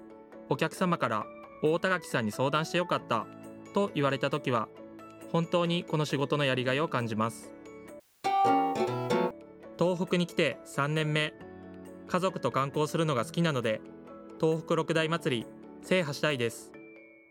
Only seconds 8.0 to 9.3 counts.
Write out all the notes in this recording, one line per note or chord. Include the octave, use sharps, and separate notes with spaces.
G4 F#5 G5
F2 C#4 A#4
A3 C4 F#4
B2 E4
F3 F#3 G#3 A3 B3